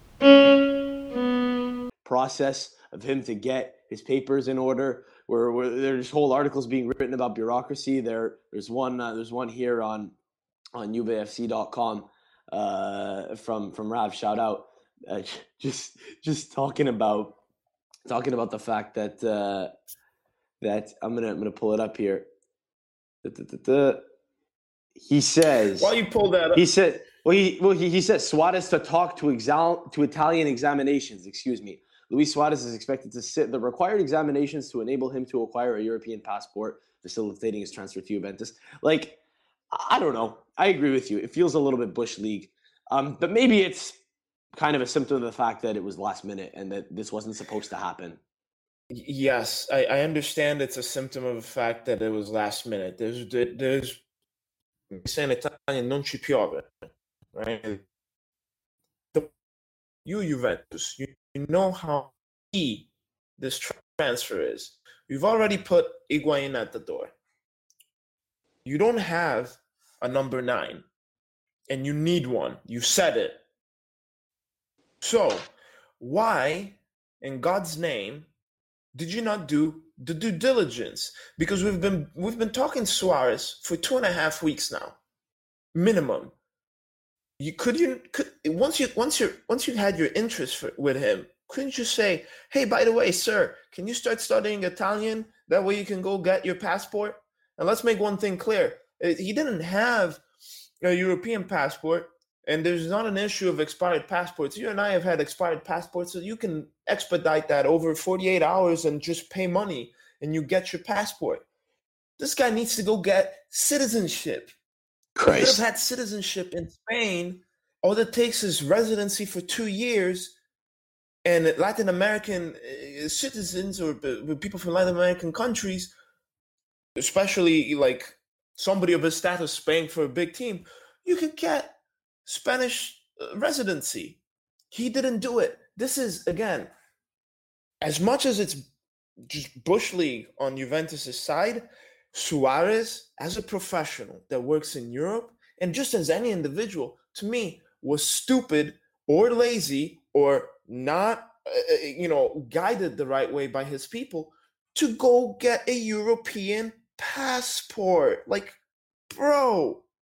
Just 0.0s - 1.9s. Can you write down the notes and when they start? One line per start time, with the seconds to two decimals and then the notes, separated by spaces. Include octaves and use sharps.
0.22 C#4
1.12 B3